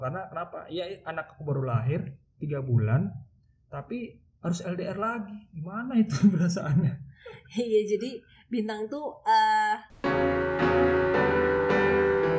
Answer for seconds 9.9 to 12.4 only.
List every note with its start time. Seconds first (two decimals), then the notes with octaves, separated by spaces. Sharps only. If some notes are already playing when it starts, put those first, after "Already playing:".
10.04 E2 C#3 F#3 C#4
10.59 E2 C#3 F#3 C#4
11.14 E2 D3 G3 B3
11.69 E2 D3 G3 B3
12.23 E3